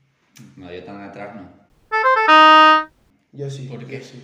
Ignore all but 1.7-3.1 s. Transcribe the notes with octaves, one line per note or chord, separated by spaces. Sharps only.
A4
C5
A4
D#4